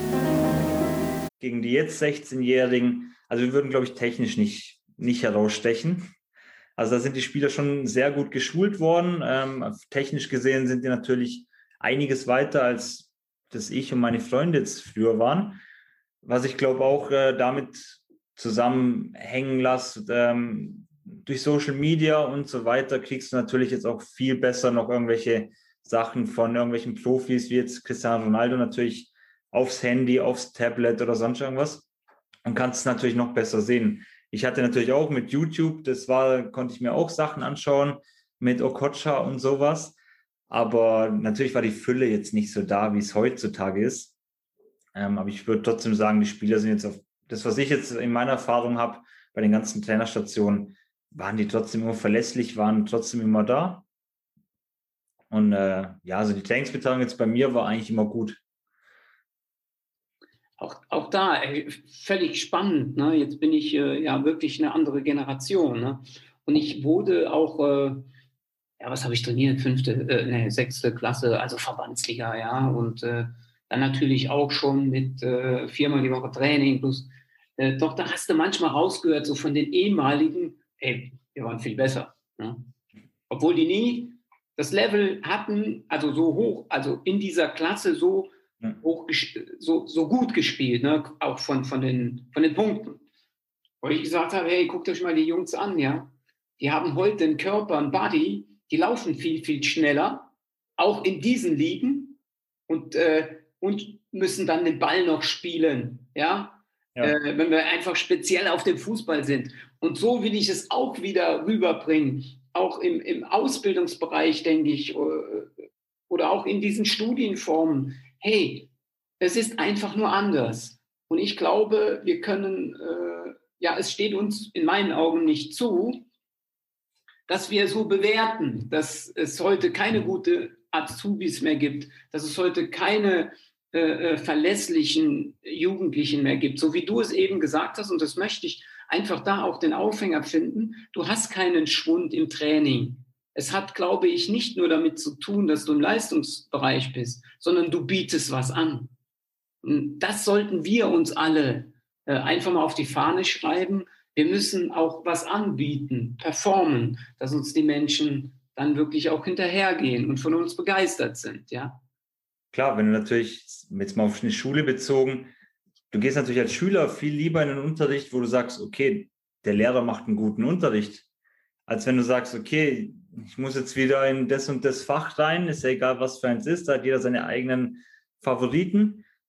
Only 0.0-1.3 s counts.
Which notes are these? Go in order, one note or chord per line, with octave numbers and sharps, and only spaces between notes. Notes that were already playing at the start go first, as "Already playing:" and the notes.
Already playing: E2 D#3 A3 F#4
C4
D#4
C4
D#4
E4
G4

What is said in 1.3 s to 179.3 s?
gegen die jetzt 16-Jährigen, also wir würden, glaube ich, technisch nicht, nicht herausstechen. Also da sind die Spieler schon sehr gut geschult worden. Ähm, technisch gesehen sind die natürlich einiges weiter, als das ich und meine Freunde jetzt früher waren. Was ich glaube auch äh, damit zusammenhängen lässt, ähm, durch Social Media und so weiter kriegst du natürlich jetzt auch viel besser noch irgendwelche Sachen von irgendwelchen Profis, wie jetzt Cristiano Ronaldo natürlich aufs Handy, aufs Tablet oder sonst irgendwas und kannst es natürlich noch besser sehen. Ich hatte natürlich auch mit YouTube, das war, konnte ich mir auch Sachen anschauen mit Okocha und sowas. Aber natürlich war die Fülle jetzt nicht so da, wie es heutzutage ist. Ähm, aber ich würde trotzdem sagen, die Spieler sind jetzt auf das, was ich jetzt in meiner Erfahrung habe bei den ganzen Trainerstationen, waren die trotzdem immer verlässlich, waren trotzdem immer da. Und äh, ja, also die Trainingsbeteiligung jetzt bei mir war eigentlich immer gut. Auch, auch da ey, völlig spannend. Ne? Jetzt bin ich äh, ja wirklich eine andere Generation. Ne? Und ich wurde auch, äh, ja, was habe ich trainiert? Fünfte, äh, ne, sechste Klasse, also Verbandsliga, ja. Und äh, dann natürlich auch schon mit äh, viermal die Woche Training plus. Äh, doch da hast du manchmal rausgehört, so von den ehemaligen, ey, wir waren viel besser. Ne? Obwohl die nie das Level hatten, also so hoch, also in dieser Klasse so ja. hoch, so, so gut gespielt, ne? auch von, von, den, von den Punkten. Wo ich gesagt habe, hey, guckt euch mal die Jungs an, ja. Die haben heute einen Körper, einen Body, die laufen viel, viel schneller, auch in diesen Ligen und, äh, und müssen dann den Ball noch spielen, ja. ja. Äh, wenn wir einfach speziell auf dem Fußball sind. Und so will ich es auch wieder rüberbringen auch im, im Ausbildungsbereich, denke ich, äh, oder auch in diesen Studienformen, hey, es ist einfach nur anders. Und ich glaube, wir können, äh, ja, es steht uns in meinen Augen nicht zu, dass wir so bewerten, dass es heute keine gute Azubis mehr gibt, dass es heute keine äh, äh verlässlichen Jugendlichen mehr gibt, so wie du es eben gesagt hast, und das möchte ich einfach da auch den Aufhänger finden. Du hast keinen Schwund im Training. Es hat, glaube ich, nicht nur damit zu tun, dass du im Leistungsbereich bist, sondern du bietest was an. Das sollten wir uns alle äh, einfach mal auf die Fahne schreiben. Wir müssen auch was anbieten, performen, dass uns die Menschen dann wirklich auch hinterhergehen und von uns begeistert sind, ja. Klar, wenn du natürlich jetzt mal auf eine Schule bezogen, du gehst natürlich als Schüler viel lieber in einen Unterricht, wo du sagst, okay, der Lehrer macht einen guten Unterricht, als wenn du sagst, okay, ich muss jetzt wieder in das und das Fach rein, ist ja egal, was für eins ist, da hat jeder seine eigenen Favoriten,